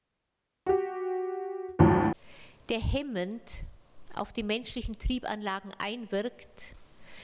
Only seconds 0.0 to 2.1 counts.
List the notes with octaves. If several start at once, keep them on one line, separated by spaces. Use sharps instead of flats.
F#4 G4
G#1 D2 A2 F3 F#3